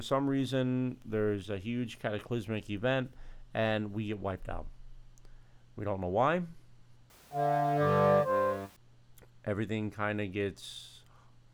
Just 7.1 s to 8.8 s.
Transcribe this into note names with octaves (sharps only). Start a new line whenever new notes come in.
D3 F5
G2 D5
G2 C5